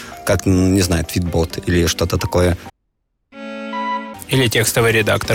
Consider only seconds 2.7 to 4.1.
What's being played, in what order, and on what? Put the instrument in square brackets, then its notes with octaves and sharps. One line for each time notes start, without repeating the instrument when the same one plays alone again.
[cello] A3 C#4
[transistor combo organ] B5